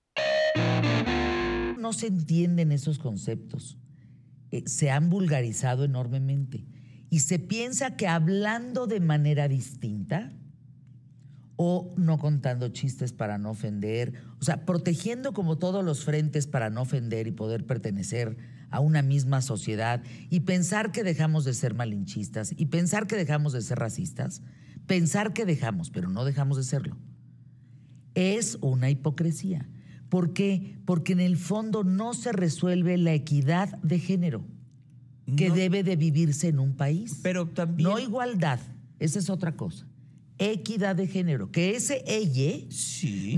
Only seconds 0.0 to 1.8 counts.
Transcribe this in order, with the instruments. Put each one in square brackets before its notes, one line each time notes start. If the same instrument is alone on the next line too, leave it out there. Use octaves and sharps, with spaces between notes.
[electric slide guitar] C#5 D#5
[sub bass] A#2 [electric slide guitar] F3 D#4
[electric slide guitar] A3 A#3 D4
[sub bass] D2 [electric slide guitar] B3 F4
[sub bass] A1